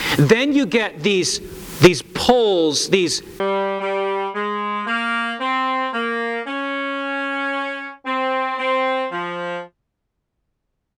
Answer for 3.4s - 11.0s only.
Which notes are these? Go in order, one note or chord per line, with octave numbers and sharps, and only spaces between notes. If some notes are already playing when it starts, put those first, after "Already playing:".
Already playing: G3
G3
G#3
A#3
C4
A#3
C#4
C4
C4
F3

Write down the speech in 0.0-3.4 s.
then you get these, these poles, these